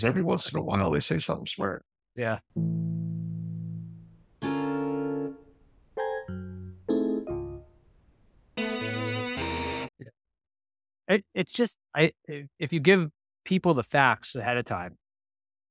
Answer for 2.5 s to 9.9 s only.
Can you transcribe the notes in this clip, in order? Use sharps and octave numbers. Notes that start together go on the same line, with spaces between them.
A2 E3
D3 C#4 F4 A4 A#4
A4 C5 G5 G#5 A#5 G#6
F#2
A3 C4 D#4 E4 G#4 A4
G#1 C#2 F4 D#5
A3 B3
A2
E2 C3 A#4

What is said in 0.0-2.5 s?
every once in a while they say something smart. Yeah.